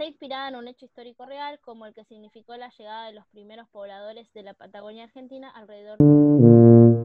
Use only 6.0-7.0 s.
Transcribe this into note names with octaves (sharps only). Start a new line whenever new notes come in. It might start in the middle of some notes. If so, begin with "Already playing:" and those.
Already playing: D3
A#2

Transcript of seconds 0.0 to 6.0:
inspirada en un hecho histórico real como el que significó la llegada de los primeros pobladores de la Patagonia Argentina alrededor